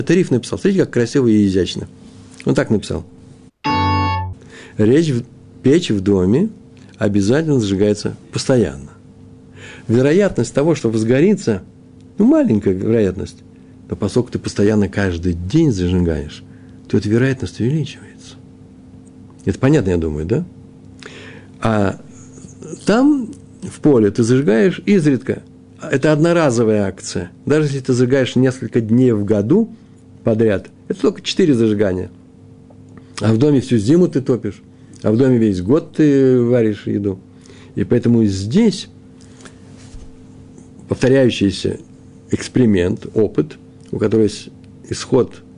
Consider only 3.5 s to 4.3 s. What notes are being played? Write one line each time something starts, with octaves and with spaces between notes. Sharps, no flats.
F#2 D3 B3 C#5 A5